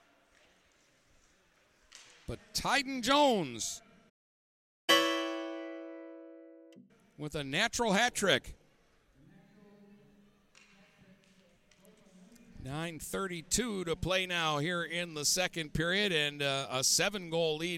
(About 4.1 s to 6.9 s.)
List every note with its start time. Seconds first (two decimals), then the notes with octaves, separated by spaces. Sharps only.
4.89 E4 B4 C#5 D5 G5 B5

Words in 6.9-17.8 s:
with a natural hat trick. 9.32 to play now here in the second period, and uh, a seven goal lead